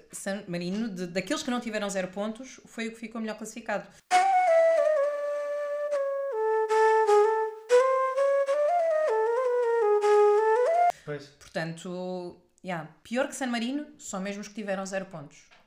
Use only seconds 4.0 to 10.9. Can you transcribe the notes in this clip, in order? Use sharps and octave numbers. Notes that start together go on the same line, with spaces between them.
F#5
G5
F#5
E5
D5
D#5
C#5
D5
D5
C#5
A4
A4
G#4
A4
B4
C5
C#5
C#5
D5
F5
E5
D#5
A4
A#4
C5
B4
A#4
G#4
G#4
A4
B4
E5
F5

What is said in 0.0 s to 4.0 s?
San Marino, de- daqueles que não tiveram zero pontos, foi o que ficou melhor classificado.